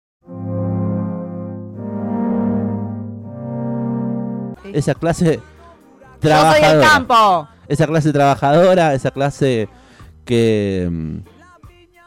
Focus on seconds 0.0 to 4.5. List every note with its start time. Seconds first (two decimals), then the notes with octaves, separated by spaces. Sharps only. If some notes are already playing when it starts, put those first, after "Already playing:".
0.25 G#2 F3 C4
1.74 G#2 G3 A#3
3.23 C3 G3 A#3